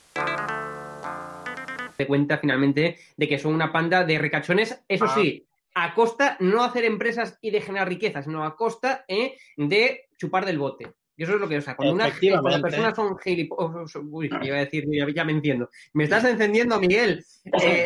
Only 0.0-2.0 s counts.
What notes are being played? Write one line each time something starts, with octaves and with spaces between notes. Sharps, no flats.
D2 D3 F3 E4
E4
G#3
A3
F2 D3 F3
B3
C4
C4
B3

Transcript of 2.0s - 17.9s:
dé cuenta finalmente de que son una panda de ricachones, eso ah. sí, a costa no hacer empresas y de generar riquezas, sino a costa eh, de chupar del bote. Y eso es lo que, o sea, cuando, una, las personas son gilipollas, uy, iba a decir, ya, me entiendo. Me estás encendiendo, Miguel. Eh,